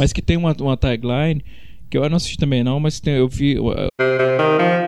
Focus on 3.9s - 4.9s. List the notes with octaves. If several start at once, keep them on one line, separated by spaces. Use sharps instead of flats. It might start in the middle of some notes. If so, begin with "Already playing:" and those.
C3
C3
D#3
F3